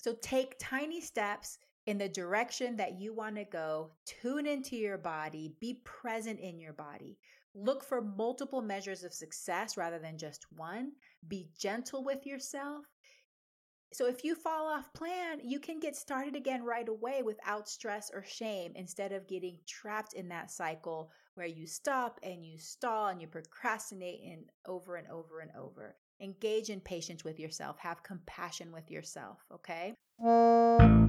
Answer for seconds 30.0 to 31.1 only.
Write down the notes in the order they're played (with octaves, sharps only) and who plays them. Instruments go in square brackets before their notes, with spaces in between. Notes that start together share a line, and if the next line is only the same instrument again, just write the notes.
[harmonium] A#3
[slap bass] A1 A3